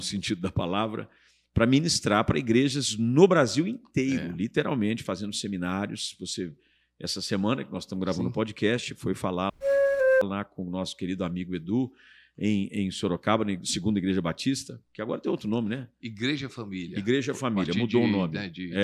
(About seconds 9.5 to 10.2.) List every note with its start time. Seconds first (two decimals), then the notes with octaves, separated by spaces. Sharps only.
9.63 C#5
9.96 C#5
10.00 C5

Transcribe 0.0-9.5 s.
sentido da palavra, para ministrar para igrejas no Brasil inteiro, É. literalmente, fazendo seminários. Você, essa semana que nós estamos gravando o Sim. podcast, foi falar